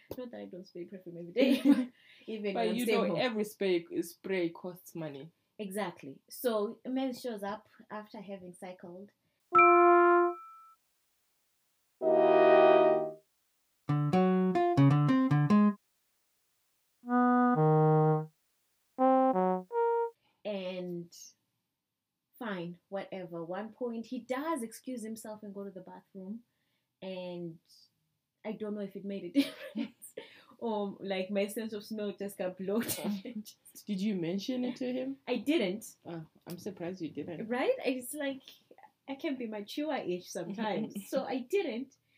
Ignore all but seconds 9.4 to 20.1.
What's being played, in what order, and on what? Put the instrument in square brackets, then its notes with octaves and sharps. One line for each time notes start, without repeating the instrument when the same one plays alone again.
[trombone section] F4 [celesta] E6 D7
[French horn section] D#3 A#3 E4 F#4 G4 D#5
[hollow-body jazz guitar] D3
F#3
F4
C#3
D3
C4
D3
G#3
[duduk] B3
D#3
[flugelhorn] C4
F#3
A#4